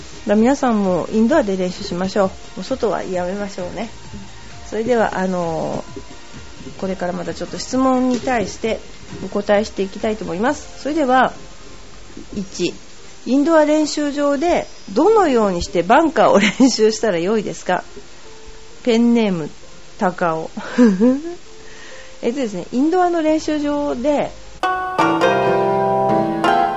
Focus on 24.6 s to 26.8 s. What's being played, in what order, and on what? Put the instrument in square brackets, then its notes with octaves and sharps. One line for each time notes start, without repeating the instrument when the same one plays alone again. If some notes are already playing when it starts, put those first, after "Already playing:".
[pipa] F#4
[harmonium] A2 A#5 [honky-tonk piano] E3 [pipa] D4 F#4 A#4
[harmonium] C3 G3 [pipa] F4 C5 [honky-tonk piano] A#4 D#7
[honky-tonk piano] F3 G4 B4
E3 G#3 A3
[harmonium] B3 A4 [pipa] F4 G5 [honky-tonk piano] G#4 E5